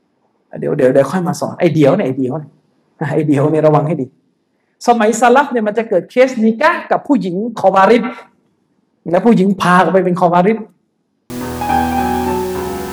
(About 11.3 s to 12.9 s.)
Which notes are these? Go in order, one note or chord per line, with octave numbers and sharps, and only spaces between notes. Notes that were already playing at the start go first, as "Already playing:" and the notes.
Already playing: B2 E3
E2
G#5
E2 G5
G5
F#3 G#5
F#3 A5
C#2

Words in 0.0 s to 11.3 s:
เดี๋ยวเดี๋ยวเดี๋ยวค่อยมาสอนไอ้เดี๋ยวเนี่ยไอ้เดี๋ยวเนี่ยไอ้เดี๋ยวเนี่ยระวังให้ดีสมัยซาลัฟเนี่ยมันจะเกิดเคสนิกะกับผู้หญิงคอวาริจแล้วผู้หญิงพาไปเป็นคอวาริจ